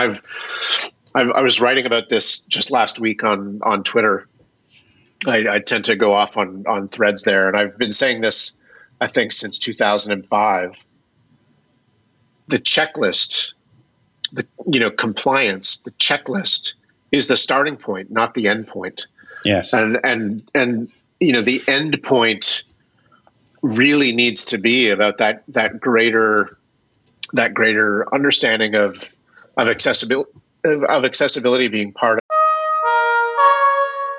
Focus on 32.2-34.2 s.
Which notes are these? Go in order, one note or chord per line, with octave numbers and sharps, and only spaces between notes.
D#5
A#4
C#5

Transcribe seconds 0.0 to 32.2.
I've I, I, was writing about this just last week on on Twitter. I, I, tend to go off on on threads there, and I've been saying this, I think, since 2005. The checklist, the you know compliance, the checklist is the starting point, not the end point. Yes, and and and you know the end point really needs to be about that that greater that greater understanding of of accessibility of accessibility being part